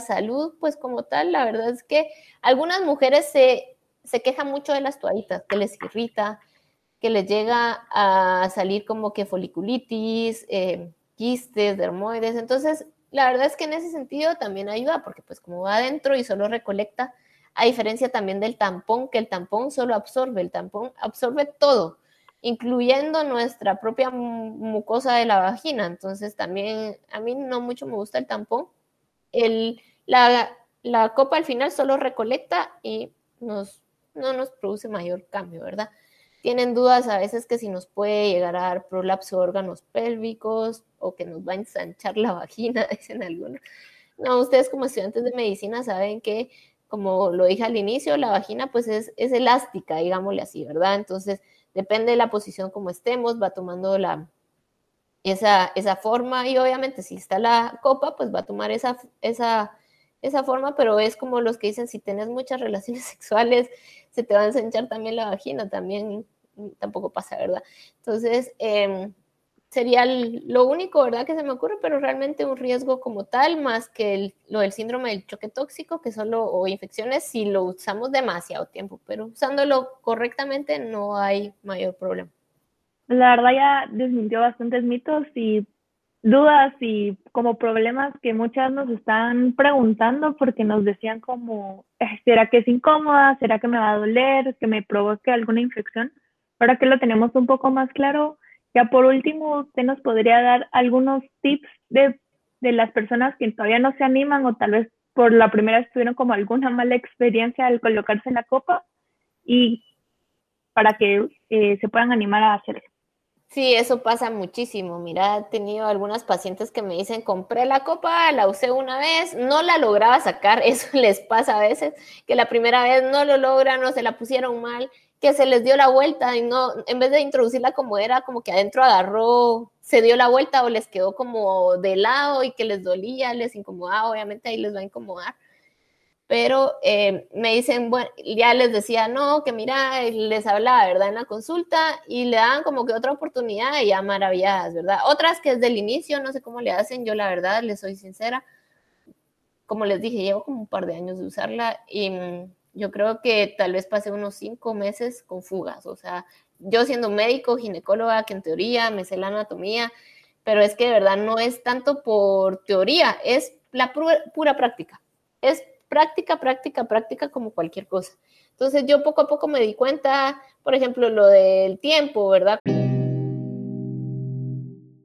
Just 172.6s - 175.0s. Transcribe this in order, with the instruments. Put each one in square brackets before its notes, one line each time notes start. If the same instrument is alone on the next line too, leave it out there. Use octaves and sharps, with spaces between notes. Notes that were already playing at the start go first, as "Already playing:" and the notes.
[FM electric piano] C3 F3 G3 B3 D#4 G4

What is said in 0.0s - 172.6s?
salud, pues como tal, la verdad es que algunas mujeres se, se quejan mucho de las toallitas, que les irrita, que les llega a salir como que foliculitis, eh, quistes, dermoides. Entonces, la verdad es que en ese sentido también ayuda, porque pues como va adentro y solo recolecta, a diferencia también del tampón, que el tampón solo absorbe, el tampón absorbe todo incluyendo nuestra propia mucosa de la vagina. Entonces también a mí no mucho me gusta el tampón. El, la, la, copa al final solo recolecta y nos, no nos produce mayor cambio, ¿verdad? Tienen dudas a veces que si nos puede llegar a dar prolapso de órganos pélvicos o que nos va a ensanchar la vagina, dicen algunos. No, ustedes como estudiantes de medicina saben que, como lo dije al inicio, la vagina pues es, es elástica, digámosle así, ¿verdad? Entonces, depende de la posición como estemos, va tomando la, esa, esa forma y obviamente si está la copa, pues va a tomar esa, esa, esa forma, pero es como los que dicen, si tienes muchas relaciones sexuales, se te va a ensanchar también la vagina, también tampoco pasa, ¿verdad? Entonces, eh, sería lo único, ¿verdad? Que se me ocurre, pero realmente un riesgo como tal, más que lo del síndrome del choque tóxico, que solo, o infecciones, si lo usamos demasiado tiempo, pero usándolo correctamente no hay mayor problema. La verdad ya desmintió bastantes mitos y dudas y como problemas que muchas nos están preguntando porque nos decían como, eh, ¿será que es incómoda? ¿Será que me va a doler? ¿Que me provoque alguna infección? Ahora que lo tenemos un poco más claro, ya por último, usted nos podría dar algunos tips de, las personas que todavía no se animan o tal vez por la primera vez tuvieron como alguna mala experiencia al colocarse en la copa y para que eh, se puedan animar a hacerlo. Sí, eso pasa muchísimo. Mira, he tenido algunas pacientes que me dicen, compré la copa, la usé una vez, no la lograba sacar, eso les pasa a veces, que la primera vez no lo logran o se la pusieron mal que se les dio la vuelta y no, en vez de introducirla como era, como que adentro agarró, se dio la vuelta o les quedó como de lado y que les dolía, les incomodaba, obviamente ahí les va a incomodar. Pero eh, me dicen, bueno, ya les decía, no, que mira, les hablaba, ¿verdad? En la consulta y le daban como que otra oportunidad y ya maravilladas, ¿verdad? Otras que desde el inicio, no sé cómo le hacen, yo la verdad, les soy sincera, como les dije, llevo como un par de años de usarla y mm, yo creo que tal vez pasé unos cinco meses con fugas, o sea, yo siendo médico, ginecóloga, que en teoría me sé la anatomía, pero es que de verdad no es tanto por teoría, es la pura, práctica. Es práctica, práctica, práctica como cualquier cosa. Entonces yo poco a poco me di cuenta, por ejemplo, lo del tiempo, ¿verdad?